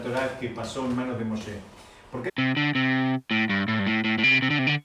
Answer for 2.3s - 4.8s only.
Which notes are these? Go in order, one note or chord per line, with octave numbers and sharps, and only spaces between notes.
C3
D3
C3
A2
G2
A2
G2
A2
A2
A2
C3
C3
D3
C3
D3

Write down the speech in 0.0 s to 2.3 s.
Torah que pasó en manos de Moshe. Porque